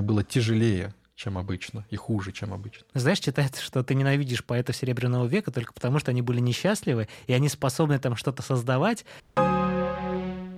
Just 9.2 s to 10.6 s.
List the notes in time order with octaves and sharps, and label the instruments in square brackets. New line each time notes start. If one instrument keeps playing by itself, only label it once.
[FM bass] D2 [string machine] F#3 [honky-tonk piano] C5 G#5 D#6